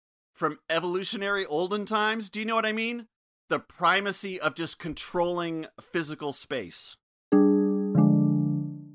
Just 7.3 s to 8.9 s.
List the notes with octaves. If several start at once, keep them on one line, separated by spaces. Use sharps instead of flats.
G3 D4 G#4
D3 F3 G#3 D4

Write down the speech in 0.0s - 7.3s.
from evolutionary olden times. Do you know what I mean? The primacy of just controlling physical space.